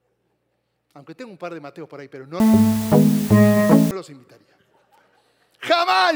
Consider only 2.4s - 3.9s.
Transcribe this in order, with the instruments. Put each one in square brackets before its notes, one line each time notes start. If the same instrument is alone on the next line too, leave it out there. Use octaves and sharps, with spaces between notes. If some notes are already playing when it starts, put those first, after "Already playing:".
Already playing: [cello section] A3
[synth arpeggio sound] G#2
D#3 G#3 B3
[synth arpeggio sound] A2 [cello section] G#3
[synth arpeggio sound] E3 A3 C#4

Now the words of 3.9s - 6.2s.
los invitaría. Jamás